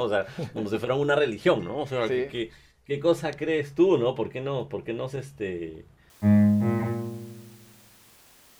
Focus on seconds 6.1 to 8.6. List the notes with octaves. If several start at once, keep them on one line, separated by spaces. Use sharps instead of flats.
G#2
A#2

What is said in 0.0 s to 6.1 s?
O sea, como si fuera una religión, ¿no? O sea, ¿qué, qué, cosa crees tú, ¿no? ¿Por qué no, por qué nos, este,